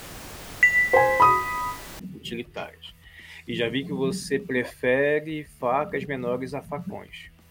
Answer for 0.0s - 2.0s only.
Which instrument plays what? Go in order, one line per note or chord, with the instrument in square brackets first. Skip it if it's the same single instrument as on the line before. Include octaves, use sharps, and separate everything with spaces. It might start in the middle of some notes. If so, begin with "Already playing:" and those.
[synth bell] B6
[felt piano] C5 G#5
B5 D#6